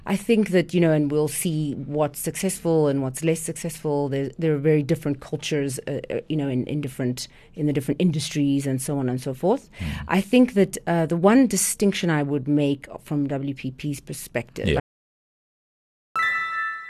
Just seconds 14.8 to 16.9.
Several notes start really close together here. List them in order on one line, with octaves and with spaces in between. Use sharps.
E6 B6 A6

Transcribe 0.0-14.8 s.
I think that you know, and we'll see what's successful and what's less successful. There, there are very different cultures, uh, uh, you know, in, in different in the different industries and so on and so forth. Mm. I think that uh, the one distinction I would make from WPP's perspective, yeah.